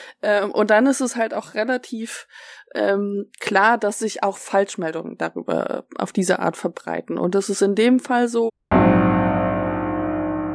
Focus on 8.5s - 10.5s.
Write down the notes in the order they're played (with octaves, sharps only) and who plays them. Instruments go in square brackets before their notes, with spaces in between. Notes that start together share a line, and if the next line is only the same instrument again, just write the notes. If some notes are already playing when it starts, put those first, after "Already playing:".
[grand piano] A#1 G#2 F#3 C4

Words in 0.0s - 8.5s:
ähm, und dann ist es halt auch relativ ähm, klar, dass sich auch Falschmeldungen darüber auf diese Art verbreiten. Und das ist in dem Fall so.